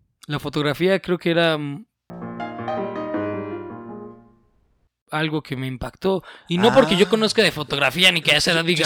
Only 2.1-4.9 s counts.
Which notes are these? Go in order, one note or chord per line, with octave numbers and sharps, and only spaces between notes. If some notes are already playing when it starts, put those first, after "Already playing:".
Already playing: A#1
A#2
D#4 F5 G#5
A#2
D#5 G5
G3
D#4 D#5
G#2
G3
F4
A#2
G#3